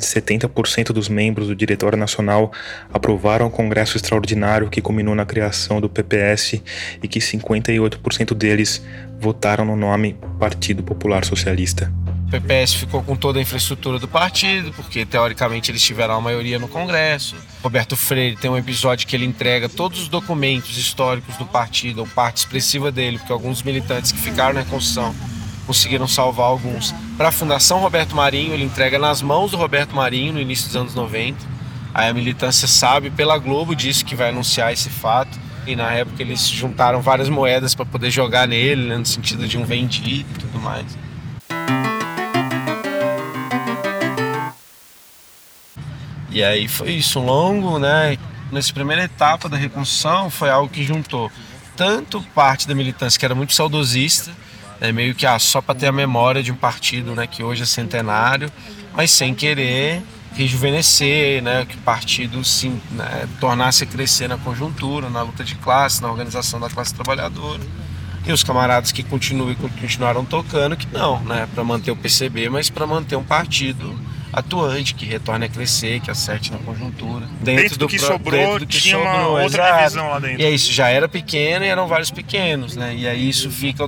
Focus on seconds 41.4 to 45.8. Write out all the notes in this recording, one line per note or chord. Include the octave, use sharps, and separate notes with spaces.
E3
C3
A3
E3
A3 F#4
C3 F4
C3 E4
A3 D#4
G3 C#4
C3
D#3
C3
C3 B3
G3 A#3
G3 D#4
C3 E4
C3 A4
D#3